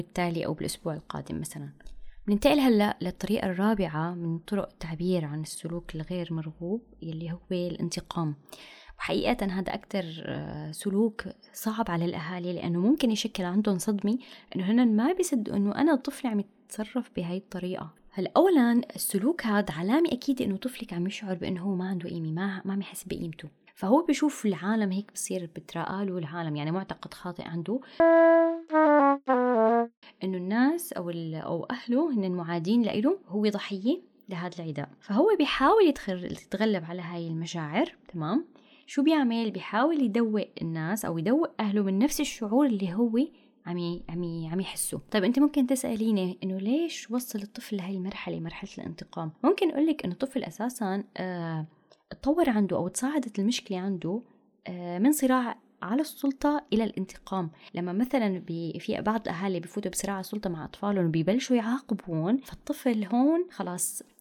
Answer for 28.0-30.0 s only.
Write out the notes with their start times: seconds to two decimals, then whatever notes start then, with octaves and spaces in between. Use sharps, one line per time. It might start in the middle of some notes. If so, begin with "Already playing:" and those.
Already playing: E4
28.72 D#4
28.86 D4
29.00 C#4
29.28 C4
29.34 B3
29.55 A3
29.69 A#3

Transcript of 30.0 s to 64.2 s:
إنه الناس أو أو أهله هن معادين له هو ضحية. لهذا العداء. فهو بيحاول يتغلب على هاي المشاعر تمام؟ شو بيعمل؟ بيحاول يدوق الناس أو يدوق أهله من نفس الشعور اللي هو عم عم عم يحسوا طيب أنت ممكن تسأليني إنه ليش وصل الطفل لهي المرحلة مرحلة الانتقام؟ ممكن أقول لك إنه الطفل أساسا آه تطور عنده أو تصاعدت المشكلة عنده آه من صراع على السلطة إلى الانتقام. لما مثلا في بعض الأهالي بفوتوا بصراع السلطة مع أطفالهم وبيبلشوا يعاقبون فالطفل هون خلاص